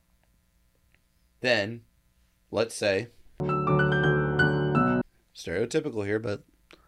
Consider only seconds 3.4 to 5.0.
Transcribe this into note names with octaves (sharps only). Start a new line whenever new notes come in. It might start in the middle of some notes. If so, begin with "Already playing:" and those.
Already playing: D2 D3 F#3
E6
D2 D3 F#3 D6
F#6
G6
D2 D3 F#3 G6
D2 D3 F#3 F#6
B1 B2 F#3 E6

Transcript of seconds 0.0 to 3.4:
Then, let's say,